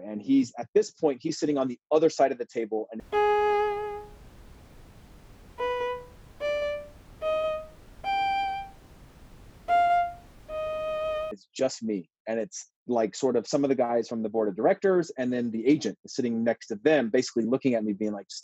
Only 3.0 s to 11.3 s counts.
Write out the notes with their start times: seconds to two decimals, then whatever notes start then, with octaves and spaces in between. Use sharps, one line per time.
3.13 G#4
5.59 B4
6.41 D5
7.23 D#5
8.05 G5
9.69 F5
10.51 D#5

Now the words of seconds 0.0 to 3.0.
And he's at this point, he's sitting on the other side of the table and